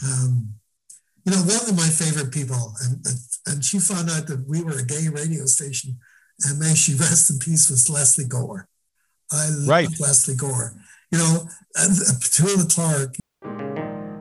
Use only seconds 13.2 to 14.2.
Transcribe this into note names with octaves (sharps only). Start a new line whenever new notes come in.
A#2 G#3 D#4 G4
C#3
A#1 G#2 D#3 F3